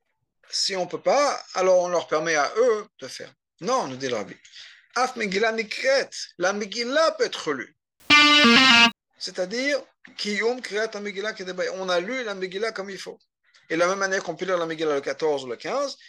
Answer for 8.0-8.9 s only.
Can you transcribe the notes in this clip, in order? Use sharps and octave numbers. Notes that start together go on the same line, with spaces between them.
D4
A#3
C4
A#3